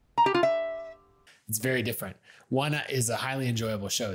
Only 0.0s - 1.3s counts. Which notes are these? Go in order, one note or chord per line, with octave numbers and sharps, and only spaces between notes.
A#5
G4
F4
E5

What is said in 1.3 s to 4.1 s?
It's very different. One is a highly enjoyable show.